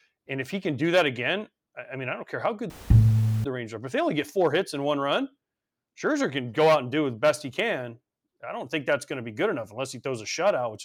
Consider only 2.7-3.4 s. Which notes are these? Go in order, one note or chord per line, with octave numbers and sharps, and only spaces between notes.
A2